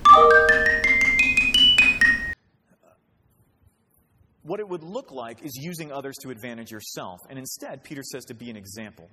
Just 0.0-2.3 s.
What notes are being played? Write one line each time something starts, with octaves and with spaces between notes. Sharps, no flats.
D6
A#4 D#5 G5 D#6
G6
A6
A#6
C7
C7
D#7
D#7
F#7
D#7
A#6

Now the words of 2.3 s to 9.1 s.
What it would look like is using others to advantage yourself. And instead, Peter says to be an example.